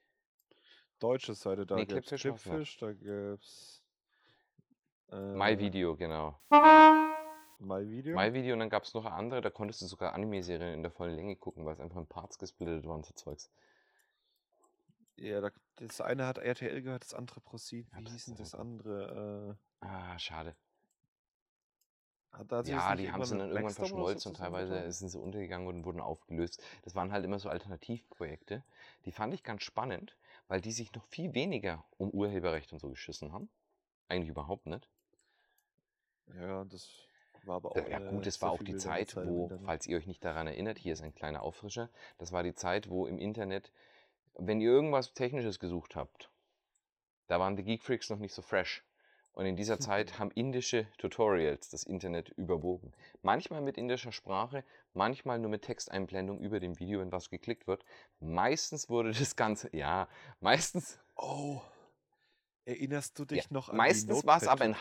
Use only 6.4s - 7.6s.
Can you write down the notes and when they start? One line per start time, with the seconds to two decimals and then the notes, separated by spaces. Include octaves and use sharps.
6.53 D4
6.63 D#4